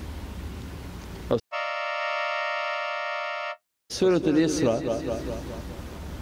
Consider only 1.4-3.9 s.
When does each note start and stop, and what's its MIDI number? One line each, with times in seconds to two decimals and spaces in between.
1.53 3.51 74
1.53 3.51 75
1.53 3.51 77
1.53 3.51 82
1.53 3.51 85
1.53 3.51 88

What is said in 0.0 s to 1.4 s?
Of